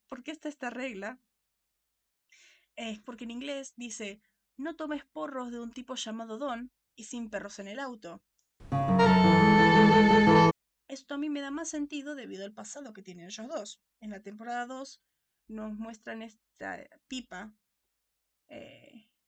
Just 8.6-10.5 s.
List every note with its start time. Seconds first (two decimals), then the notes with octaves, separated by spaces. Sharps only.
8.72 C#3
8.88 F#2
8.99 A#4
9.06 F#2 A4
9.24 E3
9.40 G#3
9.58 E3
9.75 G#3
9.92 G#3
10.10 G#3
10.27 E3
10.35 A4